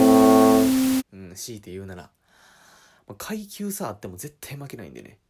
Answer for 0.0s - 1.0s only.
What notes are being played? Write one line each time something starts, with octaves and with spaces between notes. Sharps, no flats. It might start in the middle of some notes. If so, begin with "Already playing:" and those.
Already playing: A2 C4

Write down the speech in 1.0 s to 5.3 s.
うん、強いて言うなら。まあ、階級差あっても絶対負けないんでね。